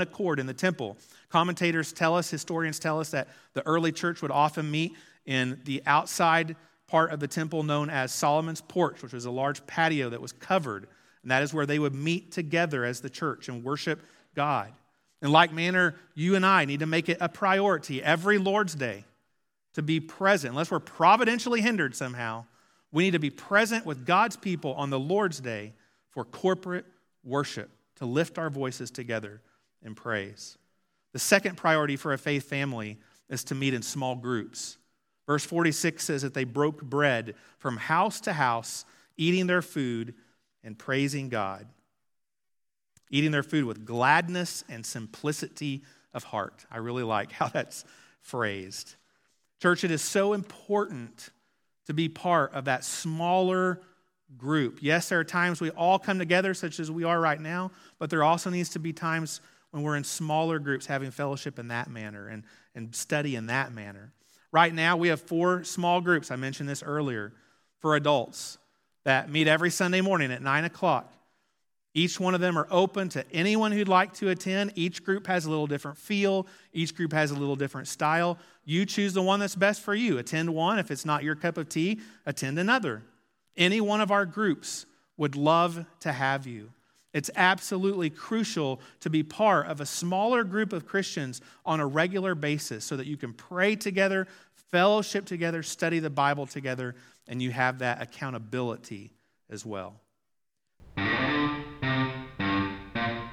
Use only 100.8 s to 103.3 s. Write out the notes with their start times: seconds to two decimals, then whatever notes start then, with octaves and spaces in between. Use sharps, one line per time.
100.98 G2
101.05 A2
101.12 A#2
101.19 C3
101.26 D3
101.83 C3
102.40 G2
102.96 A#2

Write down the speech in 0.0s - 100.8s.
accord in the temple. Commentators tell us, historians tell us, that the early church would often meet in the outside part of the temple known as Solomon's porch, which was a large patio that was covered. And that is where they would meet together as the church and worship God. In like manner, you and I need to make it a priority every Lord's Day to be present. Unless we're providentially hindered somehow, we need to be present with God's people on the Lord's Day for corporate worship, to lift our voices together in praise. The second priority for a faith family is to meet in small groups. Verse 46 says that they broke bread from house to house, eating their food and praising God, eating their food with gladness and simplicity of heart. I really like how that's phrased. Church, it is so important to be part of that smaller group. Yes, there are times we all come together, such as we are right now, but there also needs to be times when we're in smaller groups having fellowship in that manner and, and study in that manner. Right now, we have four small groups. I mentioned this earlier for adults that meet every Sunday morning at 9 o'clock. Each one of them are open to anyone who'd like to attend. Each group has a little different feel, each group has a little different style. You choose the one that's best for you. Attend one. If it's not your cup of tea, attend another. Any one of our groups would love to have you. It's absolutely crucial to be part of a smaller group of Christians on a regular basis so that you can pray together, fellowship together, study the Bible together, and you have that accountability as well.